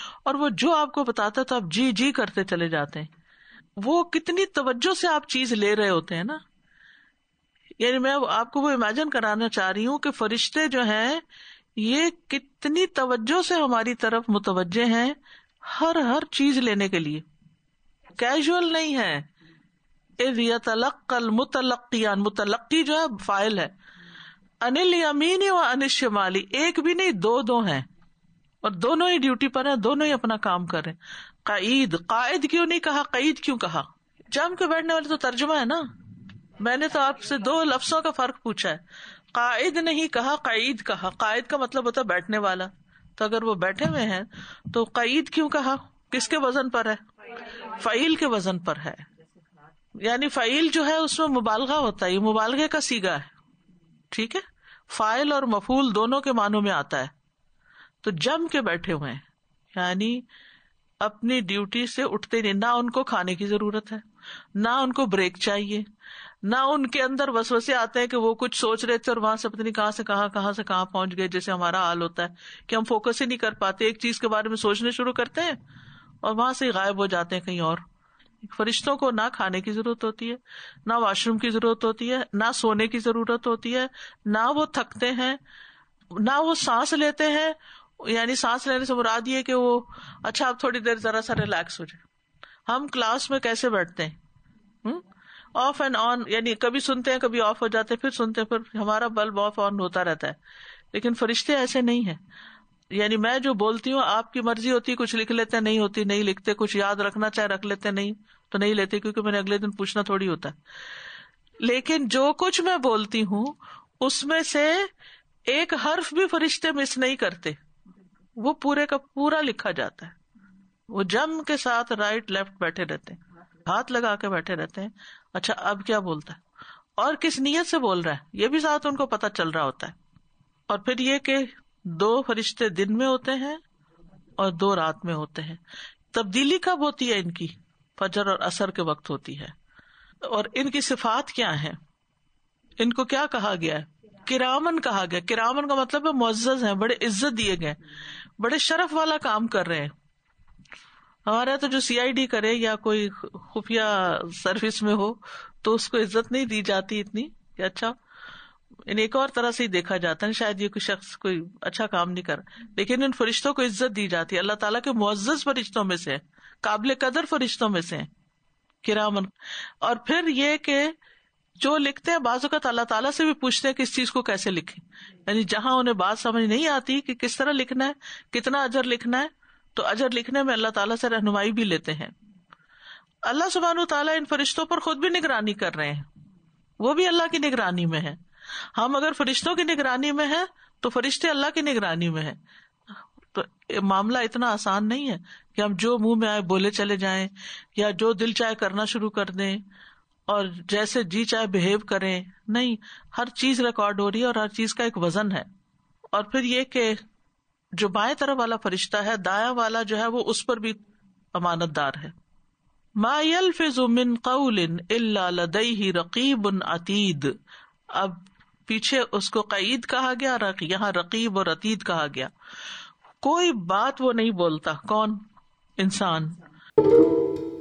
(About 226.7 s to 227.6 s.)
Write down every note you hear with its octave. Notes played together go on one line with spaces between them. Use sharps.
A4
G4
A#4
E4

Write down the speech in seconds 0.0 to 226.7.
اور وہ جو آپ کو بتاتا تو آپ جی جی کرتے چلے جاتے ہیں۔ وہ کتنی توجہ سے آپ چیز لے رہے ہوتے ہیں نا۔ یعنی میں آپ کو وہ امیجن کرانا چاہ رہی ہوں کہ فرشتے جو ہیں، یہ کتنی توجہ سے ہماری طرف متوجہ ہیں ہر ہر چیز لینے کے لیے۔ کیجول نہیں ہے۔ تلق متلقیان متلقی جو ہے فائل ہے۔ انل امین و انش شمالی، ایک بھی نہیں، دو دو ہیں۔ اور دونوں ہی ڈیوٹی پر ہیں، دونوں ہی اپنا کام کر رہے ہیں۔ قائد قائد کیوں نہیں کہا قید کیوں کہا؟ جم کے بیٹھنے والے تو ترجمہ ہے نا۔ میں نے تو آپ سے دو لفظوں کا فرق پوچھا ہے۔ قائد نہیں کہا، قائد کہا۔ قائد کا مطلب ہوتا ہے بیٹھنے والا۔ تو اگر وہ بیٹھے ہوئے ہیں، تو قید کیوں کہا؟ کس کے وزن پر ہے؟ فعیل کے وزن پر ہے۔ یعنی فعیل جو ہے، اس میں مبالغہ ہوتا ہے، یہ مبالغے کا سیگا ہے۔ ٹھیک ہے؟ فائل اور مفول دونوں کے معنوں میں آتا ہے۔ تو جم کے بیٹھے ہوئے ہیں۔ یعنی اپنی ڈیوٹی سے اٹھتے نہیں، نہ ان کو کھانے کی ضرورت ہے، نہ ان کو بریک چاہیے، نہ ان کے اندر وسوسے آتے ہیں کہ وہ کچھ سوچ رہے تھے اور وہاں سے پتنی کہاں سے کہاں کہاں سے کہاں پہنچ گئے، جیسے ہمارا حال ہوتا ہے کہ ہم فوکس ہی نہیں کر پاتے، ایک چیز کے بارے میں سوچنے شروع کرتے ہیں اور وہاں سے غائب ہو جاتے ہیں کہیں اور۔ فرشتوں کو نہ کھانے کی ضرورت ہوتی ہے، نہ واش روم کی ضرورت ہوتی ہے، نہ سونے کی ضرورت ہوتی ہے، نہ وہ تھکتے ہیں، نہ وہ سانس لیتے ہیں یعنی سانس لینے سے مراد یہ کہ وہ اچھا اب تھوڑی دیر ذرا سا ریلیکس ہو جائے۔ ہم کلاس میں کیسے بیٹھتے ہیں؟ آف اینڈ آن یعنی کبھی سنتے ہیں، کبھی آف ہو جاتے پھر سنتے پھر ہمارا بلب آف آن ہوتا رہتا ہے۔ لیکن فرشتے ایسے نہیں ہے یعنی میں جو بولتی ہوں، آپ کی مرضی ہوتی، کچھ لکھ لیتے، نہیں ہوتی، نہیں لکھتے، کچھ یاد رکھنا چاہے، رکھ لیتے، نہیں، تو نہیں لیتے، کیونکہ میں نے اگلے دن پوچھنا تھوڑی ہوتا ہے۔ لیکن جو کچھ میں بولتی ہوں، اس میں سے ایک حرف بھی فرشتے مس نہیں کرتے۔ وہ پورے کا پورا لکھا جاتا ہے۔ وہ جم کے ساتھ رائٹ لیفٹ بیٹھے رہتے ہیں۔ ہاتھ لگا کے بیٹھے رہتے ہیں۔ اچھا اب کیا بولتا ہے؟ اور کس نیت سے بول رہا ہے؟ یہ بھی ساتھ ان کو پتا چل رہا ہوتا ہے۔ اور پھر یہ کہ دو فرشتے دن میں ہوتے ہیں اور دو رات میں ہوتے ہیں۔ تبدیلی کب ہوتی ہے ان کی؟ فجر اور اثر کے وقت ہوتی ہے۔ اور ان کی صفات کیا ہے ان کو کیا کہا گیا ہے؟ کرامن کہا گیا۔ کرامن کا مطلب ہے معزز ہے بڑے عزت دیے گئے بڑے شرف والا کام کر رہے ہیں۔ ہمارا تو جو سی آئی ڈی کرے یا کوئی خفیہ سروس میں ہو تو اس کو عزت نہیں دی جاتی اتنی۔ کہ اچھا۔ ان ایک اور طرح سے ہی دیکھا جاتا ہے، شاید یہ کوئی شخص کوئی اچھا کام نہیں کر، لیکن ان فرشتوں کو عزت دی جاتی ہے۔ اللہ تعالیٰ کے معزز فرشتوں میں سے، قابل قدر فرشتوں میں سے، کرامن۔ اور پھر یہ کہ جو لکھتے ہیں، بعض اوقات اللہ تعالیٰ سے بھی پوچھتے ہیں کہ اس چیز کو کیسے لکھیں۔ یعنی جہاں انہیں بات سمجھ نہیں آتی کہ کس طرح لکھنا ہے، کتنا اجر لکھنا ہے، تو اجر لکھنے میں اللہ تعالیٰ سے رہنمائی بھی لیتے ہیں۔ اللہ سبحان تعالیٰ ان فرشتوں پر خود بھی نگرانی کر رہے ہیں۔ وہ بھی اللہ کی نگرانی میں ہے ہم اگر فرشتوں کی نگرانی میں ہے تو فرشتے اللہ کی نگرانی میں ہے تو معاملہ اتنا آسان نہیں ہے کہ ہم جو منہ میں آئے بولے چلے جائیں یا جو دل چاہے کرنا شروع کر دیں اور جیسے جی چاہے بہیو کریں۔ نہیں، ہر چیز ریکارڈ ہو رہی ہے اور ہر چیز کا ایک وزن ہے۔ اور پھر یہ کہ جو بائیں طرف والا فرشتہ ہے دایا والا جو ہے، وہ اس پر بھی امانت دار ہے۔ ما يلفظ من قول الا لديه رقیب عتید۔ اب پیچھے اس کو قید کہا گیا یہاں رقیب اور عتید کہا گیا۔ کوئی بات وہ نہیں بولتا۔ کون؟ انسان۔